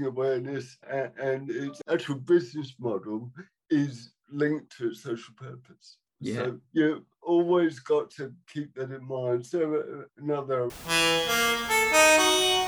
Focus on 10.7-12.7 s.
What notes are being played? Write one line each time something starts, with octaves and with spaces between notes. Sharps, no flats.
E3
A#3
A4
D#4
F#4